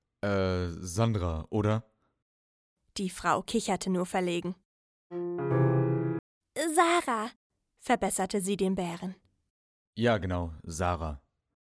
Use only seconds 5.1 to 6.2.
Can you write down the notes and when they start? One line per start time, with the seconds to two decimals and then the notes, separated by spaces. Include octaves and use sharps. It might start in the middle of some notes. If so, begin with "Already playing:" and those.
Already playing: F3
5.38 C#3
5.50 C3 E3